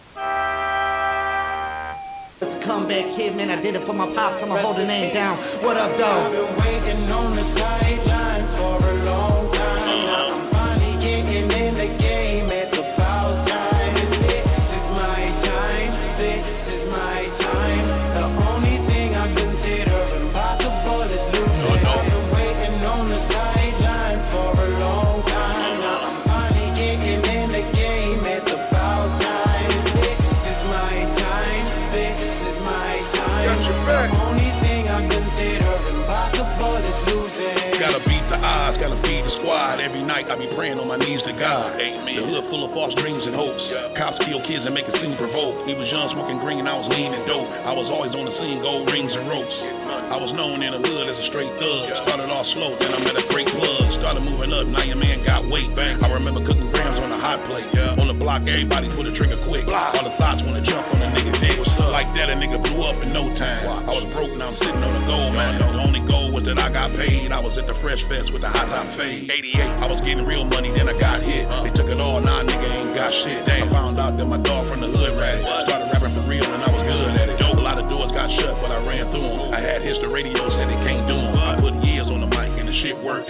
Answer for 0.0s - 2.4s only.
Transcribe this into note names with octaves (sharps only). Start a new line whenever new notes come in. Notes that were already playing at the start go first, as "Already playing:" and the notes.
D#2 G4 E5 G5 G6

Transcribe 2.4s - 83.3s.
It's a comeback kid, man. I did it for my pops, I'ma hold the name down. What up, I've been waiting on the sidelines for a long time. Now I'm finally getting in the game. It's about Every night I be praying on my knees to God. Amen. The hood full of false dreams and hopes. Cops kill kids and make it seem provoked. He was young, smoking green, and I was lean and dope. I was always on the scene, gold rings and ropes. I was known in the hood as a straight thug. Started off slow, then I met a great plug. Started moving up, now your man got weight. Bang. I remember cooking grams on a hot plate. On the block, everybody put a trigger quick. All the thoughts wanna jump on a nigga dick. Like that, a nigga blew up in no time. I was broke, now I'm sitting on a gold mine. The only goal was that I got paid. I was at the Fresh Fest with the hot top fade. 88, I was getting real money, then I got hit. They took it all, nah, nigga ain't got shit. Damn, I found out that my dog from the hood rat it. Started rapping for real and I was good at it. A lot of doors got shut, but I ran through them. I had hits, the radio said it can't do them. I put years on the mic and the shit worked.